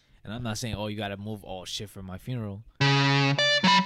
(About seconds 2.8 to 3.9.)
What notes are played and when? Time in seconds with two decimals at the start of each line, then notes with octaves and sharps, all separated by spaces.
2.81 C#3
3.39 D5
3.64 F#3 B5